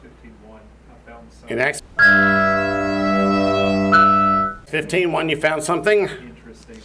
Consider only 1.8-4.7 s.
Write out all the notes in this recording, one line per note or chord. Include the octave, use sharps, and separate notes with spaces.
G2 E5 F6 G#6
E6 F#6